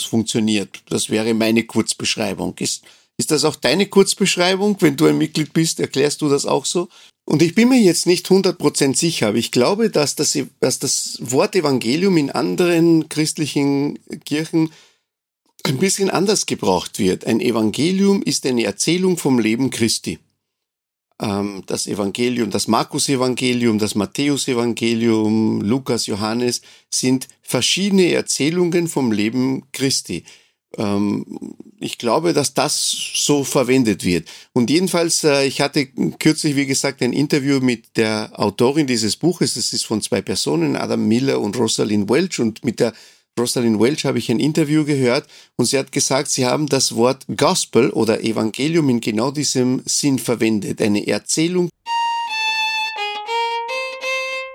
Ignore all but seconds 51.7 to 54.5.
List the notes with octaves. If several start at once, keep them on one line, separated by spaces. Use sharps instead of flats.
A#5
A5
G#4
A#4
C5
C5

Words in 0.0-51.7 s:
funktioniert. Das wäre meine Kurzbeschreibung. Ist ist das auch deine Kurzbeschreibung? Wenn du ein Mitglied bist, erklärst du das auch so? Und ich bin mir jetzt nicht 100% sicher, aber ich glaube, dass das, dass das Wort Evangelium in anderen christlichen Kirchen ein bisschen anders gebraucht wird. Ein Evangelium ist eine Erzählung vom Leben Christi. Ähm, das Evangelium, das Markus-Evangelium, das Matthäus-Evangelium, Lukas, Johannes sind verschiedene Erzählungen vom Leben Christi. Ähm, ich glaube, dass das so verwendet wird. Und jedenfalls, äh, ich hatte kürzlich, wie gesagt, ein Interview mit der Autorin dieses Buches. Es ist von zwei Personen, Adam Miller und Rosalind Welch. Und mit der Rosalind Welch habe ich ein Interview gehört und sie hat gesagt, sie haben das Wort Gospel oder Evangelium in genau diesem Sinn verwendet. Eine Erzählung